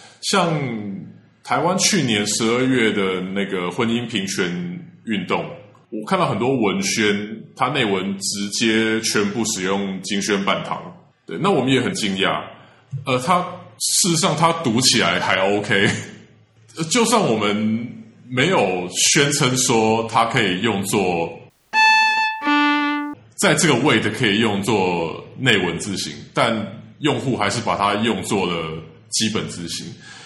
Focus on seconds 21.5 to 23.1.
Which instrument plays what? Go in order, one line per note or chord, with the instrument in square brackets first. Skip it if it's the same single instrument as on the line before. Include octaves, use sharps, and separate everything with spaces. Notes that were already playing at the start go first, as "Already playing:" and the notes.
[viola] A5
D4